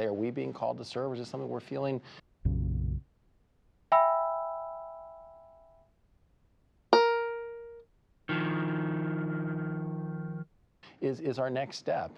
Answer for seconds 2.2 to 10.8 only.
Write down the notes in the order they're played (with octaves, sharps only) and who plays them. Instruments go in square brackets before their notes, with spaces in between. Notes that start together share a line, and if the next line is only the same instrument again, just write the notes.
[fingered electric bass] B1 F#2 A#2 C#3
[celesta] E5 G5 G#5 B5 E6
[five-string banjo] A#4
[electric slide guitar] D#3 F3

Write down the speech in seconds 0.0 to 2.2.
are we being called to serve? Is this something we're feeling